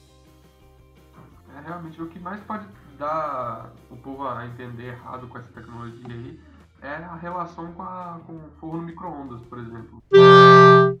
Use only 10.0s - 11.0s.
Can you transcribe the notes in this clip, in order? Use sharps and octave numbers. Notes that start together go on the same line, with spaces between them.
C3 F3 G4